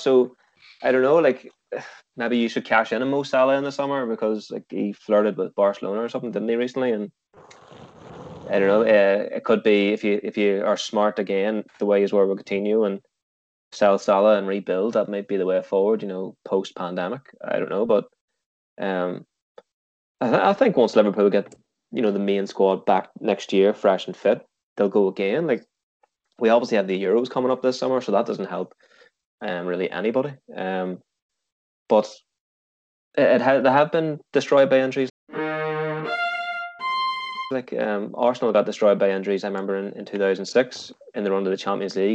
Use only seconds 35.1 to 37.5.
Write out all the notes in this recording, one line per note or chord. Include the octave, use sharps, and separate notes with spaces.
D#3
F5
C6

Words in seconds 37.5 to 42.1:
Like um, Arsenal got destroyed by injuries. I remember in, in two thousand six in the run to the Champions League.